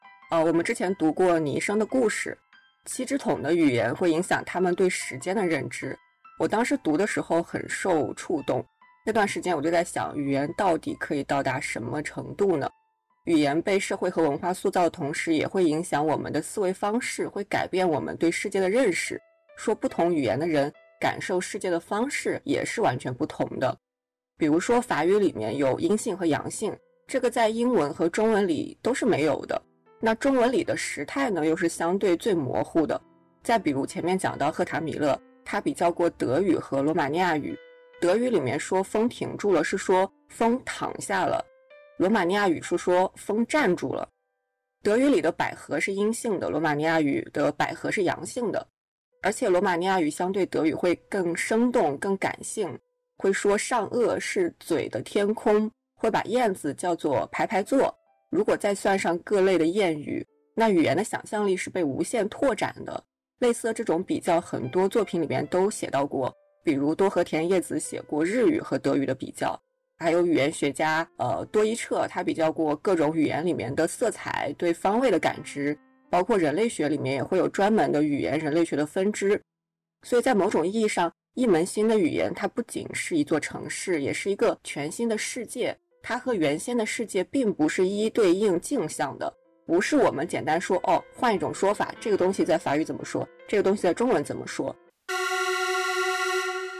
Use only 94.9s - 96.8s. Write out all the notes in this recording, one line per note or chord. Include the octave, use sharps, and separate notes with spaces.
F#4 F6 B6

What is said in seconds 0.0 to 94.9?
呃，我们之前读过你一生的故事，七只桶的语言会影响他们对时间的认知。我当时读的时候很受触动，那段时间我就在想，语言到底可以到达什么程度呢？语言被社会和文化塑造的同时，也会影响我们的思维方式，会改变我们对世界的认识。说不同语言的人感受世界的方式也是完全不同的。比如说法语里面有阴性和阳性，这个在英文和中文里都是没有的。那中文里的时态呢，又是相对最模糊的。再比如前面讲到赫塔米勒，他比较过德语和罗马尼亚语。德语里面说风停住了，是说风躺下了；罗马尼亚语是说风站住了。德语里的百合是阴性的，罗马尼亚语的百合是阳性的。而且罗马尼亚语相对德语会更生动、更感性，会说上颚是嘴的天空，会把燕子叫做排排坐。如果再算上各类的谚语，那语言的想象力是被无限拓展的。类似的这种比较，很多作品里面都写到过，比如多和田叶子写过日语和德语的比较，还有语言学家呃多伊彻他比较过各种语言里面的色彩对方位的感知。包括人类学里面也会有专门的语言人类学的分支，所以在某种意义上，一门新的语言它不仅是一座城市，也是一个全新的世界。它和原先的世界并不是一一对应镜像的，不是我们简单说哦，换一种说法，这个东西在法语怎么说，这个东西在中文怎么说，